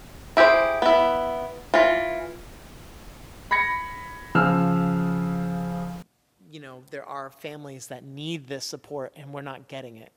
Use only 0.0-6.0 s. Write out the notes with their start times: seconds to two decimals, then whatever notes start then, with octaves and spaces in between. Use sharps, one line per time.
0.37 E4 G4 G#4 C5
0.82 B3 E4
1.74 E3 F4
3.51 B5 G#6 A#6 C#7
4.35 C#3 F3 G#4 E6 F6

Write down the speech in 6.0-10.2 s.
you know, there are families that need this support and we're not getting it.